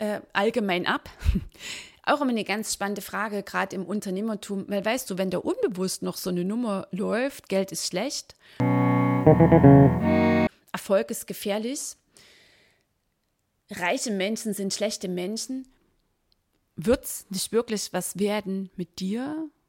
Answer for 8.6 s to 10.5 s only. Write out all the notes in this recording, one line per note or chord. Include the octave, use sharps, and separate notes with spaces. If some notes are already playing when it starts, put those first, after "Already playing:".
Already playing: B2 F#3 C#4
E2 B2 D#3 F#3
E3
E3
C#3
F#2 D#3 A#3 D#4 F#4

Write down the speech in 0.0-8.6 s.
Äh, allgemein ab? Auch immer eine ganz spannende Frage, gerade im Unternehmertum, weil weißt du, wenn da unbewusst noch so eine Nummer läuft, Geld ist schlecht,